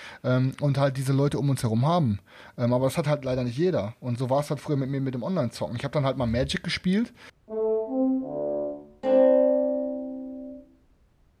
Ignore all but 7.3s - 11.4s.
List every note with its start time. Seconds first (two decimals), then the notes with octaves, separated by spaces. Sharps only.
7.49 A3
7.88 C4
8.21 D2
9.03 C4 D4 E4